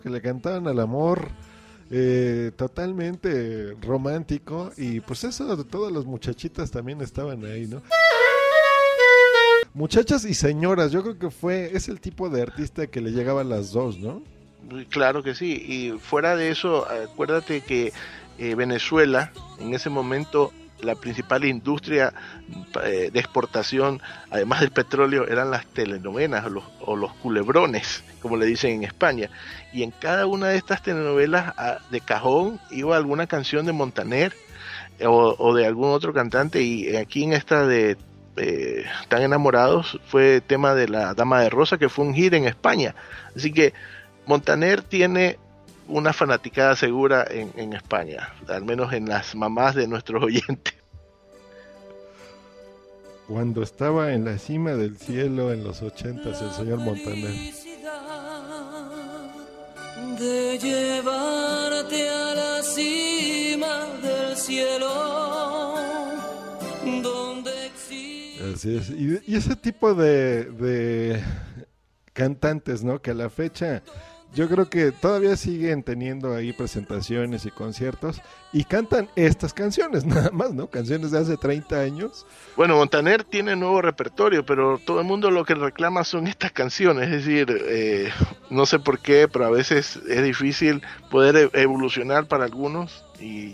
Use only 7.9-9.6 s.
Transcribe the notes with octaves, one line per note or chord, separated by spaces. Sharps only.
E5
A#4
B4
C#5
D#5
C#5
B4
A#4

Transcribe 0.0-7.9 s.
Que le cantaban al amor eh, totalmente romántico y pues eso, todas las muchachitas también estaban ahí, ¿no?